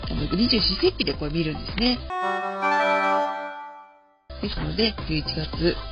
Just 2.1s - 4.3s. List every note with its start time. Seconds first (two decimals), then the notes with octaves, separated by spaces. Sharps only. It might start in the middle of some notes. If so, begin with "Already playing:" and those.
Already playing: F#4
2.22 G3
2.42 G3
2.62 D4 G5
2.71 A5
2.79 G3 E5 G5
3.02 D4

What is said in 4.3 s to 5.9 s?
ですので、11月、